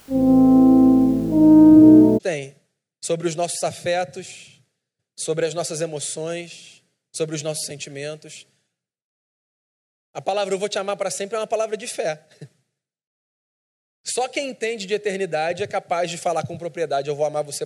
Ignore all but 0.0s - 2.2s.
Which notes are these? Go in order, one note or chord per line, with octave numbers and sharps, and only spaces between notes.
A1 A2 E3 C4
D#4
B1 B2 A3